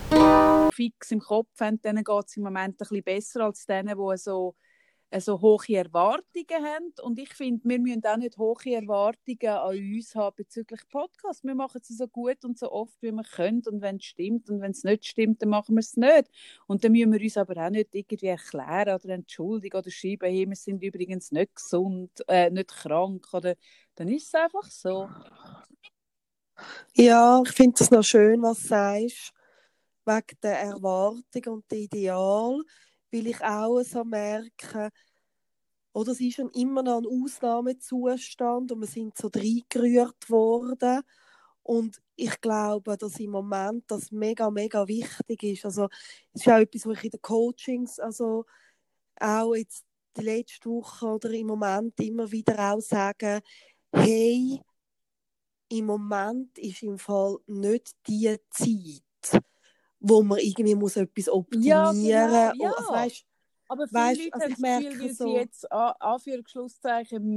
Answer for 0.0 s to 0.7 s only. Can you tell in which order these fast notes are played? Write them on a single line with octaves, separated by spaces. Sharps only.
D#4 B4 G3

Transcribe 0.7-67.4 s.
fix im Kopf haben, denen geht es im Moment ein bisschen besser als denen, die so so hohe Erwartungen haben. Und ich finde, wir müssen auch nicht hohe Erwartungen an uns haben bezüglich Podcast. Wir machen es so gut und so oft, wie wir können. Und wenn es stimmt und wenn es nicht stimmt, dann machen wir es nicht. Und dann müssen wir uns aber auch nicht irgendwie erklären oder entschuldigen oder schreiben, hey, wir sind übrigens nicht gesund, äh, nicht krank. Oder dann ist es einfach so. Ja, ich finde es noch schön, was du sagst, wegen der Erwartung und der Ideal weil ich auch so merke, oder es ist schon immer noch ein Ausnahmezustand und wir sind so reingerührt worden. Und ich glaube, dass im Moment das mega, mega wichtig ist. Also, es ist auch etwas, was ich in den Coachings, also auch jetzt die letzte Woche oder im Moment immer wieder auch sage, hey, im Moment ist im Fall nicht die Zeit, wo man irgendwie muss etwas optimieren muss. Ja, genau, ja. Also, weißt, aber viele weißt, Leute also haben ich das merke Gefühl, weil so- sie jetzt an Anführungsschlusszeichen